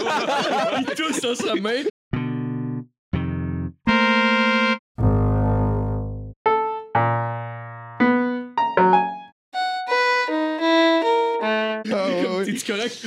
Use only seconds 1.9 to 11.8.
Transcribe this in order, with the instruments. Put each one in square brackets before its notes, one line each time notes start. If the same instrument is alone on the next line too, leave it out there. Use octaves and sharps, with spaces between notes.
[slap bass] B2 D3
F2 C3 D#3
[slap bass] A3 A#3 [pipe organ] A#4 C5
[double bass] G#1
[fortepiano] A4
A#2
B3
A#5
F#3
G#5
[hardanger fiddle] F#5
B4
D#4
E4
A#4
A3